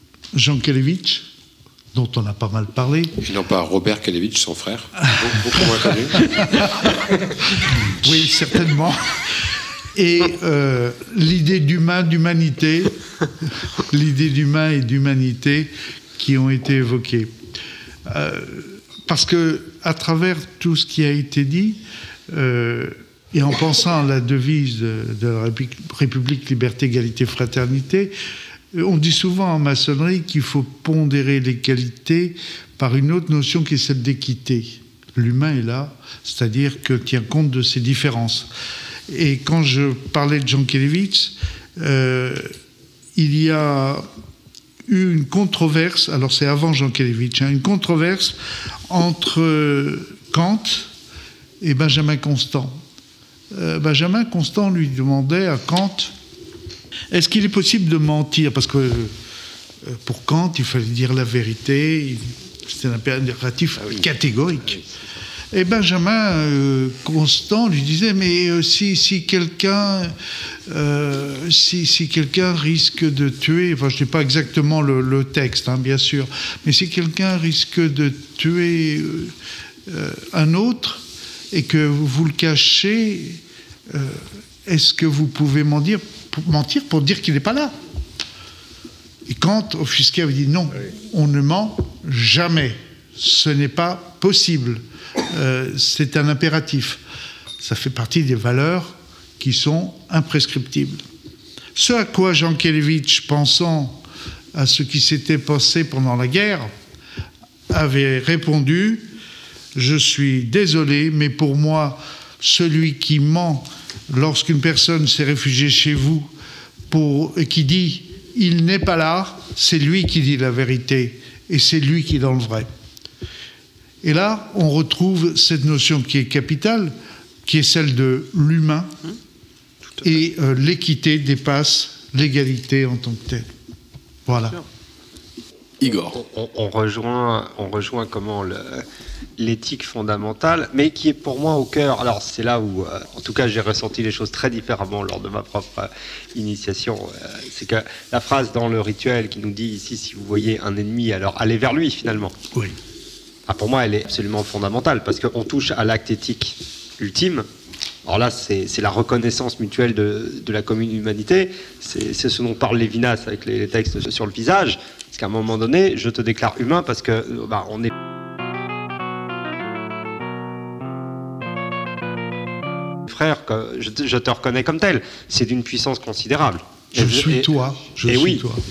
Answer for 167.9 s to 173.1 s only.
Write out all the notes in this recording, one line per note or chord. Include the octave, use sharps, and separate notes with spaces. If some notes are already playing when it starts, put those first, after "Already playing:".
Already playing: C3 F3 E4
B2 F#3 F4
G4
G#4
G4
B2 F#3 F#4
F4
D#4
E4
A2 F#3 F4
E4
E4
A4
B2 F#3 A#4
C3 F3
A#2 F3 C5
C#5
C#5
C5
C5
A#2 F3 B4
A#4
B4
C5
C#3 F3 D5